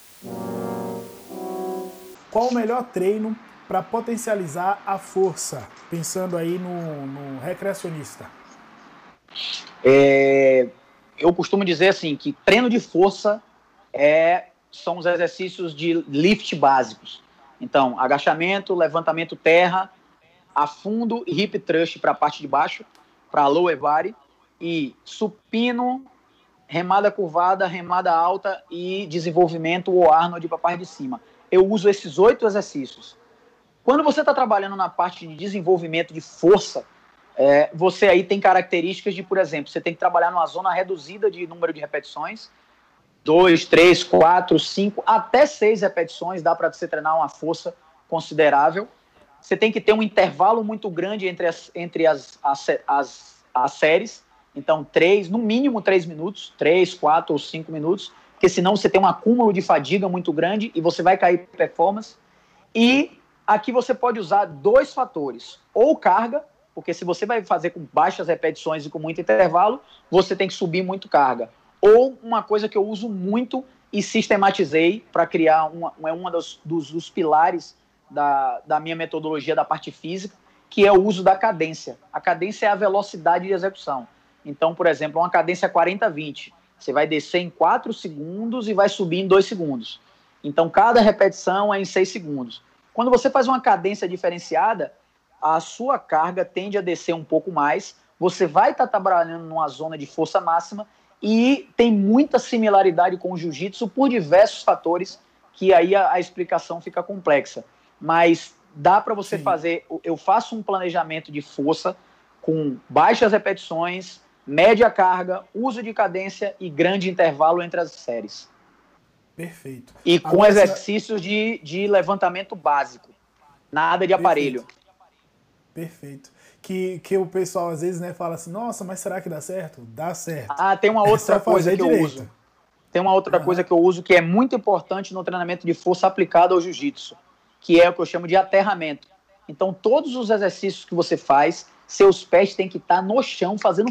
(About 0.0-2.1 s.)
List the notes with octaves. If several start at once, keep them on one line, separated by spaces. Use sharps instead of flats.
F#2 A#2 F#3 G3 A#3 B3
F#3 G3 C4 E4 F#4